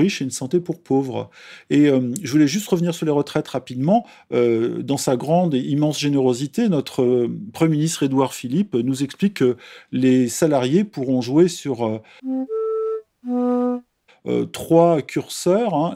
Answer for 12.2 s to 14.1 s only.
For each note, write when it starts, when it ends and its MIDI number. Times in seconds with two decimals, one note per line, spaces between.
12.23 12.42 60
12.48 12.95 69
13.24 13.74 59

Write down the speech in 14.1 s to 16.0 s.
euh, trois curseurs hein.